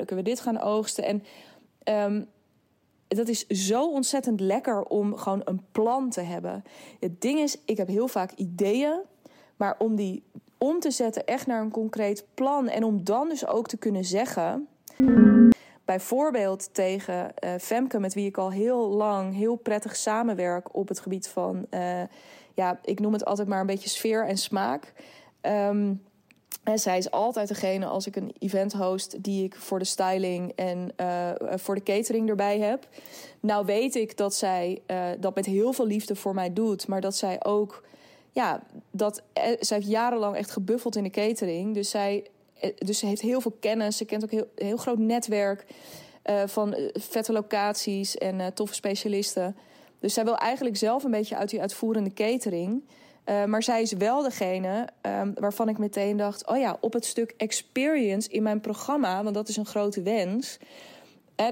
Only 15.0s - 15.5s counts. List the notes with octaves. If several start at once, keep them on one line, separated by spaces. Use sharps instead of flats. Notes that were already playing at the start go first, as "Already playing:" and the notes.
Already playing: C4
A#3
G#3
A#3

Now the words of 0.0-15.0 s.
kunnen we dit gaan oogsten. En um, dat is zo ontzettend lekker om gewoon een plan te hebben. Het ding is, ik heb heel vaak ideeën, maar om die om te zetten echt naar een concreet plan en om dan dus ook te kunnen zeggen